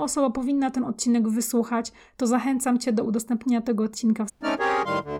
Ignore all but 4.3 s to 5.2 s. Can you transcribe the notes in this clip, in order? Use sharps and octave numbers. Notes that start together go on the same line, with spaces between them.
A3 C4 C#4 D#4 D5 F6
C4 C#4 G4 G#4 A#4 C#5
A2 D#3 G3 F5 C6
D2 D3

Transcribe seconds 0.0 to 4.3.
osoba powinna ten odcinek wysłuchać, to zachęcam Cię do udostępnienia tego odcinka w